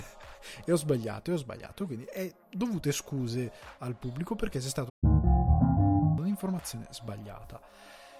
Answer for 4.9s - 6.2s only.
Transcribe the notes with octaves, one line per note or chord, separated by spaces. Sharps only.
D2 G#2 D#3
C2 F3
D#1 D#2
C3 E3 A#3 C4
G2 C#4 D4
D#3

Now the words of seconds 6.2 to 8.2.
un'informazione sbagliata.